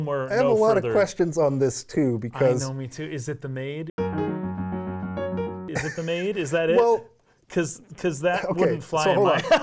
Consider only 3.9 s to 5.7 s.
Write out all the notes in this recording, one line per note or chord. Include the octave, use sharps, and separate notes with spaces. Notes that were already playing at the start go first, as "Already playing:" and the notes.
F#2 A#4
D#3
G#4
F#3
F#2
F#2
F#3
F#2
F#2
F#3 C#5
F#2
A#4
F#3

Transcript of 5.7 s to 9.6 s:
Is it the maid? Is that it? Well- because because that Okay, wouldn't fly so in my on.